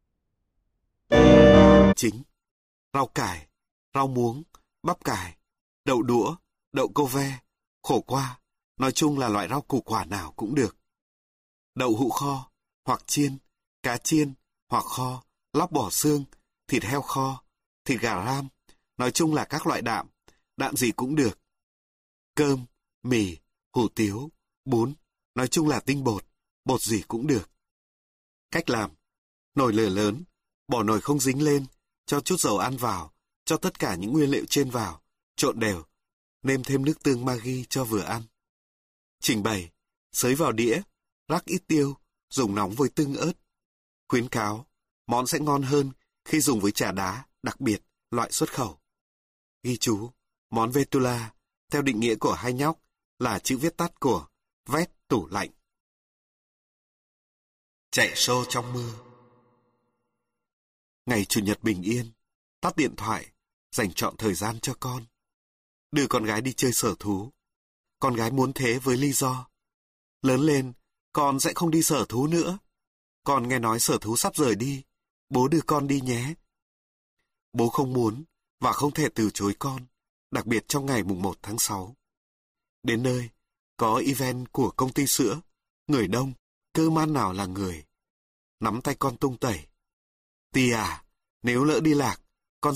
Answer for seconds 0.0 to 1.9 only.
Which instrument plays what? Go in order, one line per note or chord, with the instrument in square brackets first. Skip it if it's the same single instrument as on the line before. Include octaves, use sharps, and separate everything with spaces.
[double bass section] C2 [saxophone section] B2 D#3 [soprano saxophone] D5
[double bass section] G2 [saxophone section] A#2 D#3 G3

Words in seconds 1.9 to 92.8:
chính, rau cải, rau muống, bắp cải, đậu đũa, đậu cô ve, khổ qua, nói chung là loại rau củ quả nào cũng được. Đậu hũ kho, hoặc chiên, cá chiên, hoặc kho, lóc bỏ xương, thịt heo kho, thịt gà ram, nói chung là các loại đạm, đạm gì cũng được. Cơm, mì, hủ tiếu, bún, nói chung là tinh bột, bột gì cũng được. Cách làm, nồi lửa lớn, bỏ nồi không dính lên, cho chút dầu ăn vào, cho tất cả những nguyên liệu trên vào, trộn đều, nêm thêm nước tương Maggi cho vừa ăn. Trình bày, xới vào đĩa, rắc ít tiêu, dùng nóng với tương ớt. Khuyến cáo, món sẽ ngon hơn khi dùng với trà đá, đặc biệt, loại xuất khẩu. Ghi chú, món Vetula, theo định nghĩa của hai nhóc, là chữ viết tắt của vét tủ lạnh. Chạy xô trong mưa Ngày Chủ nhật bình yên, tắt điện thoại, dành chọn thời gian cho con. Đưa con gái đi chơi sở thú. Con gái muốn thế với lý do. Lớn lên, con sẽ không đi sở thú nữa. Con nghe nói sở thú sắp rời đi, bố đưa con đi nhé. Bố không muốn và không thể từ chối con, đặc biệt trong ngày mùng 1 tháng 6. Đến nơi, có event của công ty sữa, người đông, cơ man nào là người. Nắm tay con tung tẩy. Tì à, nếu lỡ đi lạc, con